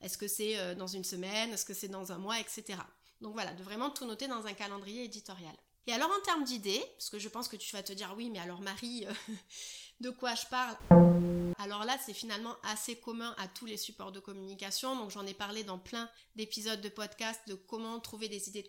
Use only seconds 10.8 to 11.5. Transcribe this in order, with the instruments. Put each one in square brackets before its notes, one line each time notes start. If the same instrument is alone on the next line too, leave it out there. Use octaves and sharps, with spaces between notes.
[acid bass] F3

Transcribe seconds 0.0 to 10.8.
Est-ce que c'est euh, dans une semaine? Est-ce que c'est dans un mois? Etc. Donc voilà, de vraiment tout noter dans un calendrier éditorial. Et alors en termes d'idées, parce que je pense que tu vas te dire oui, mais alors Marie, euh, de quoi je parle?